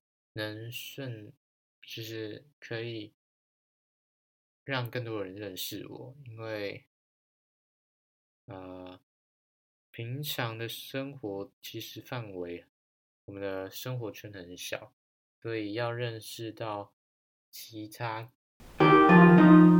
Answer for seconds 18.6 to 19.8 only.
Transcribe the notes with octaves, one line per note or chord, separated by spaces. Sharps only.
D#3 G4
F3 F4
F3 D#4